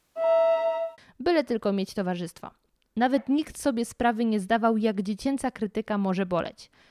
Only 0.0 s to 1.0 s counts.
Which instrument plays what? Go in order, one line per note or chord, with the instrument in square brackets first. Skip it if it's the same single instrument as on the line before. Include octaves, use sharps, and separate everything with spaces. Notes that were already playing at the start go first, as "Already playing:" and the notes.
[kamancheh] E5 A#5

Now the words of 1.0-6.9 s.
byle tylko mieć towarzystwo. Nawet nikt sobie sprawy nie zdawał, jak dziecięca krytyka może boleć.